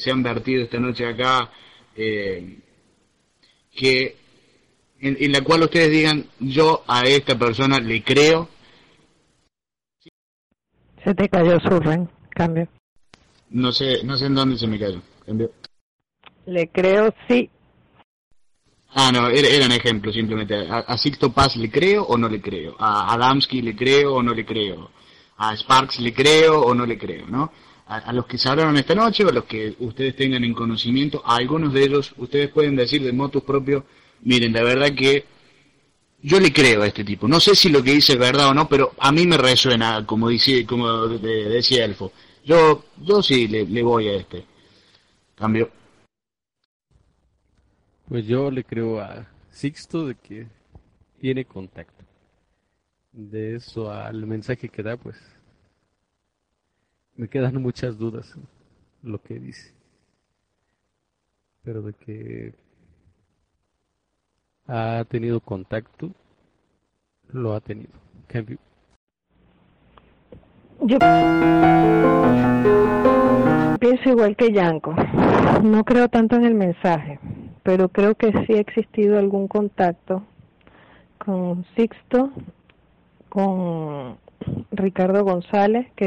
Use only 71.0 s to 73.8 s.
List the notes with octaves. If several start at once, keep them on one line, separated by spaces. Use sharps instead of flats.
E3 F5
E3
E3
E3 F#5
A3
C4
B2
B2
G#3
G#3
C4
B2
D#3